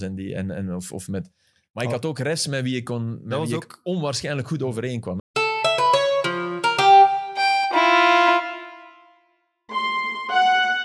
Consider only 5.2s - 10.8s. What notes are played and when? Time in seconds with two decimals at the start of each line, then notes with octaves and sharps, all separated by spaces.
5.36 A4
5.64 E5
5.78 B4
5.93 C#5
6.24 F3
6.64 A#4
6.78 G4
7.37 G5
7.73 E4 F4
9.72 C6
10.33 F#5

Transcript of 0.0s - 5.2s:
En die, en, en, of, of met, maar ik Oh. had ook rest met wie ik, kon, met wie ook- ik onwaarschijnlijk goed overeenkwam.